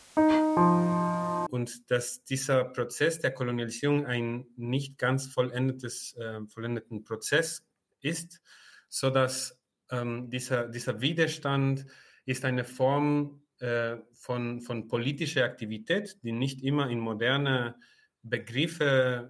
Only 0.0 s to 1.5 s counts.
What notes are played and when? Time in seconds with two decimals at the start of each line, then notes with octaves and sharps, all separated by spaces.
0.17 D#4
0.57 F3